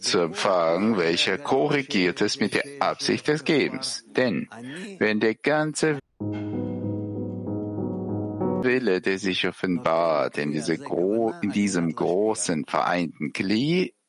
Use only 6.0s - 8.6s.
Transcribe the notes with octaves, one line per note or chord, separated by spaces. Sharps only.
G#2
F#3 B3
G#2
F#3 B3
G#2
F#3 B3
G#2
F#3 B3